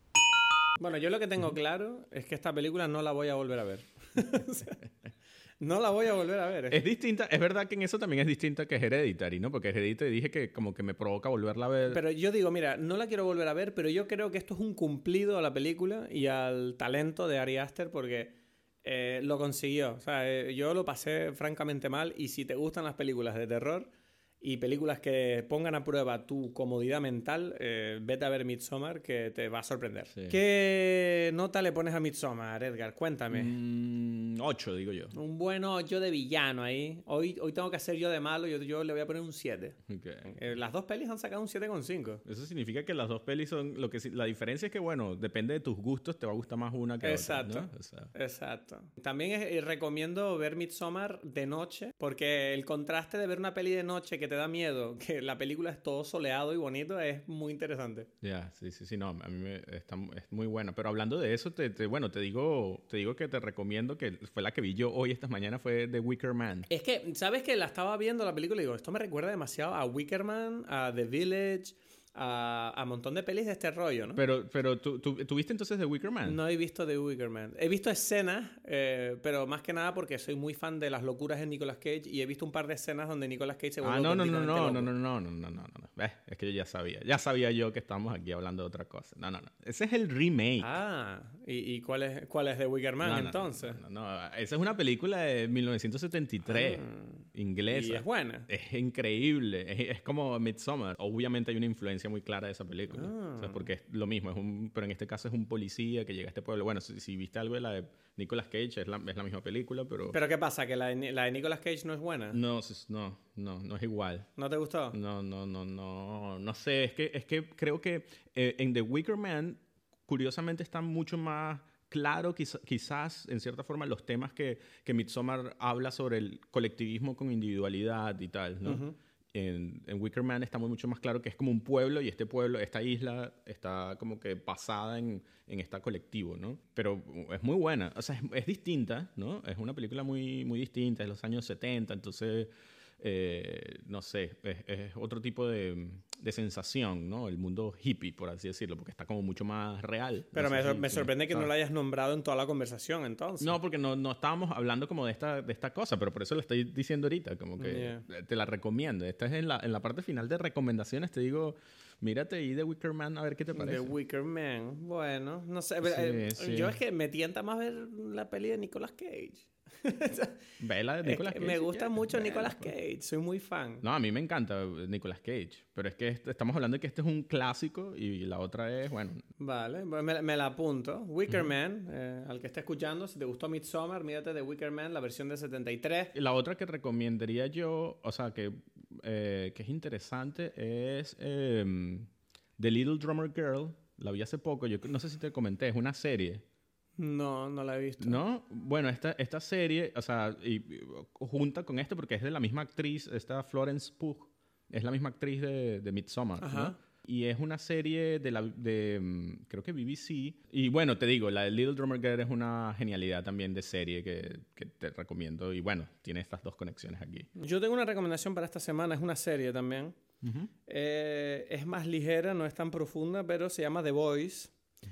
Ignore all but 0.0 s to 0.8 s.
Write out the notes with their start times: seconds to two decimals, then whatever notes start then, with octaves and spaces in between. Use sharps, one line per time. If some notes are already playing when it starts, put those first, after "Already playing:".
0.15 A#5 D#7 F#7
0.33 F6
0.51 D#6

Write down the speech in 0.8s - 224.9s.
Bueno, yo lo que tengo claro es que esta película no la voy a volver a ver. No la voy a volver a ver. Es distinta, es verdad que en eso también es distinta que Hereditary, ¿no? Porque Hereditary dije que como que me provoca volverla a ver. Pero yo digo, mira, no la quiero volver a ver, pero yo creo que esto es un cumplido a la película y al talento de Ari Aster porque eh, lo consiguió. O sea, eh, yo lo pasé francamente mal y si te gustan las películas de terror y películas que pongan a prueba tu comodidad mental, eh, vete a ver Midsommar que te va a sorprender. Sí. ¿Qué nota le pones a Midsommar, Edgar? Cuéntame. Mm, ocho, digo yo. Un bueno yo de villano ahí. Hoy, hoy tengo que hacer yo de malo, yo, yo le voy a poner un 7. Ok. Eh, las dos pelis han sacado un 7,5. Eso significa que las dos pelis son lo que la diferencia es que bueno depende de tus gustos te va a gustar más una que Exacto. otra ¿no? O sea, Exacto. También es- eh, recomiendo ver Midsommar de noche, porque el contraste de ver una peli de noche que te da miedo, que la película es todo soleado y bonito, es muy interesante. ya sí sí sí no a mí me, está, es muy buena pero hablando de eso te, te- bueno te digo te digo que te recomiendo que fue la que vi yo hoy esta mañana fue The Wicker Man. Es que, ¿sabes que La estaba viendo la película y digo, esto me recuerda demasiado a Wickerman, a The Village, a, a montón de pelis de este rollo, ¿no? pero pero ¿tú, tú, tú viste entonces The Wicker Man No he visto The Wickerman. He visto escenas, eh, pero más que nada porque soy muy fan de las locuras de Nicolas Cage y he visto un par de escenas donde Nicolas Cage se vuelve Ah, no, no, no, no, no, no, no, no, no, no, no, no. Ves, Es que yo ya sabía. Ya sabía yo que estamos aquí hablando de otra cosa. No, no, no. Ese es el remake. Ah, ¿y, y cuál, es, cuál es The Wicker Man No, no, entonces? No, no, no. Esa es una película de 1973, inglesa. Ah. Y es buena. Es increíble. Es, es como Midsommar. Obviamente hay una influencia muy clara de esa película. Ah. O sea, porque es lo mismo. Es un, pero en este caso es un policía que llega a este pueblo. Bueno, si, si viste algo de la de Nicolas Cage, es la, es la misma película, pero... ¿Pero qué pasa? ¿Que la de, la de Nicolas Cage no es buena? no, no, no, no es igual. ¿No te gustó? No, no, no, no, no sé, es que, es que creo que eh, en The Wicker Man, curiosamente, está mucho más claro, quiz- quizás, en cierta forma, los temas que, que Midsommar habla sobre el colectivismo con individualidad y tal, ¿no? En, en Wicker Man está muy mucho más claro que es como un pueblo y este pueblo, esta isla, está como que basada en, en este colectivo, ¿no? Pero es muy buena, o sea, es, distinta, ¿no? Es una película muy, muy distinta, es los años 70, entonces eh, no sé, es otro tipo de, de sensación, ¿no? El mundo hippie, por así decirlo, porque está como mucho más real. Pero me, sor- sorprende que no la hayas nombrado en toda la conversación, entonces. No, porque no, no estábamos hablando como de esta, de esta cosa, pero por eso lo estoy diciendo ahorita, como que te la recomiendo. Esta es en la, en la parte final de recomendaciones, te digo, mírate ahí de Wicker Man a ver qué te The parece. Wicker Man. Bueno, no sé. Sí, eh, sí. Yo es que me tienta más ver la peli de Nicolas Cage. Ve la de Es Nicolas que Cage. me gusta mucho Vela, Nicolas pues. Cage. Soy muy fan. No, a mí me encanta Nicolas Cage, pero es que est- estamos hablando de que este es un clásico y la otra es, bueno, Vale, pues me, me la apunto. Wicker Man, eh, al que esté escuchando, si te gustó Midsommar, mírate de Wicker Man, la versión de 73. La otra que recomendaría yo, o sea, que, eh, que es interesante, es em, The Little Drummer Girl. La vi hace poco, yo no sé si te comenté, es una serie. No, no la he visto. ¿No? Bueno, esta, esta serie, o sea, y, y, junta con esto porque es de la misma actriz, esta Florence Pugh, es la misma actriz de, de Midsommar, ¿no? Y es una serie de la, de, mm, creo que BBC. Y bueno, te digo, la de Little Drummer Girl es una genialidad también de serie que, que te recomiendo. Y bueno, tiene estas dos conexiones aquí. Yo tengo una recomendación para esta semana, es una serie también. Eh, es más ligera, no es tan profunda, pero se llama The Boys.